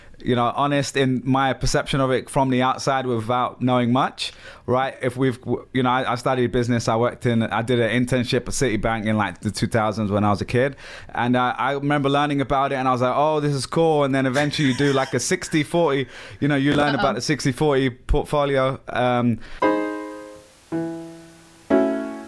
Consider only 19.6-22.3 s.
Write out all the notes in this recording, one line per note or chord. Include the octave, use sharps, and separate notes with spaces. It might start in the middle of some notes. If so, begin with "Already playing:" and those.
D#4 G#4 C5 B5
E3
A3 C#4 E4 F#4